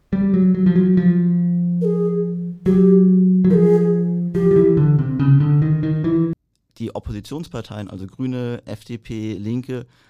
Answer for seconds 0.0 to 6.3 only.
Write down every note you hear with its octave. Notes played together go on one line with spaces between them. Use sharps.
G3
F#3
F#3
F3
F#3
F3
A#4
G#4
F#3 G4
F#3
F3 G#4 A#4
F3 G4
F3
E3
D3
C3
C#3
D3
D#3
D#3
E3